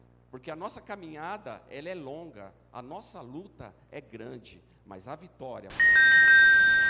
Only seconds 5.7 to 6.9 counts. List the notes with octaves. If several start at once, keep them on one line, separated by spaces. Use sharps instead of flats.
A#6
G6
A#6
G6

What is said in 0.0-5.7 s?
Porque a nossa caminhada, ela é longa, a nossa luta é grande, mas a vitória